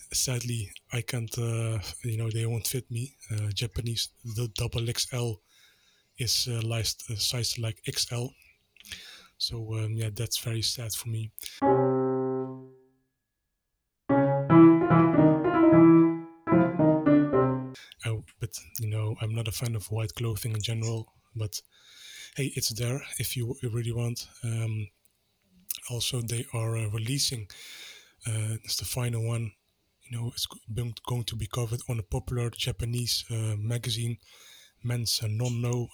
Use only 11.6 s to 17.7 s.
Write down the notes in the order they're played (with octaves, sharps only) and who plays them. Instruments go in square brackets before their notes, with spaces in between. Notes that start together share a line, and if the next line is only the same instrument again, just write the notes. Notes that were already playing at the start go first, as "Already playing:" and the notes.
[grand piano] C#4
C3 C4
C#3 C#4
E3 E4
F4
E3 E4
D4
D#3 D#4
F4
E4
D#4
E3 E4
E4
F3 F4
D#3 D#4
D3 D4
C3 C4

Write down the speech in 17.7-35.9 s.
Uh, but you know, I'm not a fan of white clothing in general. But hey, it's there if you really want. Um, also, they are uh, releasing. it's the final one you know, it's going to be covered on a popular Japanese uh, magazine, Men's Non No.